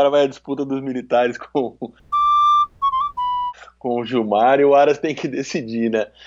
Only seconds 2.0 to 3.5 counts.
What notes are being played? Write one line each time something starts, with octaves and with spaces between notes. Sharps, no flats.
D6
C#6
C6
D6
B5